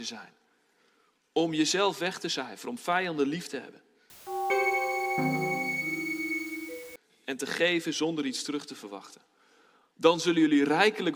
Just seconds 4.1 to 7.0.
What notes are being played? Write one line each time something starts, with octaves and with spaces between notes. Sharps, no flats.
F#4 G5 C#6
G4 C5 C#7
D#3 F#3 C4
D#4 E4
B4